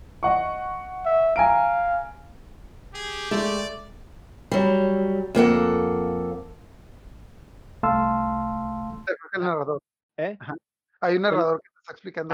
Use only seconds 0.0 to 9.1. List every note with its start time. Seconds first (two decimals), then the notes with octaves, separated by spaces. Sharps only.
0.23 D#5 F#5 C#6
1.05 E5
1.36 F5 G#5 A#5 D7
2.94 G4 G#4
3.31 G#3 A3 D5
4.52 F#3 G3
5.35 F2 A#3 A4 F#5
7.83 C2 A3 F5 A5 C6 E6